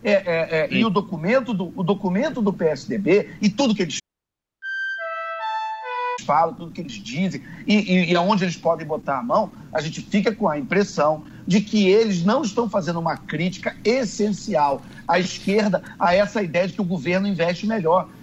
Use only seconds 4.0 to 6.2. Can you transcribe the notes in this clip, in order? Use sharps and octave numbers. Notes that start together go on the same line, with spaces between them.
G6
E5
A5
B4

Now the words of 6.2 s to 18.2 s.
falam, tudo que eles dizem e, e, e aonde eles podem botar a mão, a gente fica com a impressão de que eles não estão fazendo uma crítica essencial à esquerda a essa ideia de que o governo investe melhor.